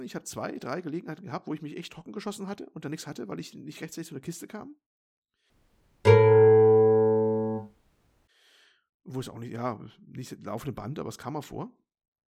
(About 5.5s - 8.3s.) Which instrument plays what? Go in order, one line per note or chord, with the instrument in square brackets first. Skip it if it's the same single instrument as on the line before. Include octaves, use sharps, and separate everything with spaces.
[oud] A2 A#4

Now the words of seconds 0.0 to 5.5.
Ich habe zwei, drei Gelegenheiten gehabt, wo ich mich echt trocken geschossen hatte und dann nichts hatte, weil ich nicht rechtzeitig zu der Kiste kam.